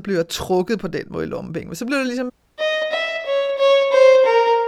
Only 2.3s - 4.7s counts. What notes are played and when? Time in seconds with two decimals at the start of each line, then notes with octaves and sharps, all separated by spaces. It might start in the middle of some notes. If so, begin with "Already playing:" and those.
2.59 D#5
2.92 E5
3.26 C#5
3.58 C#5
3.92 C5
4.26 A#4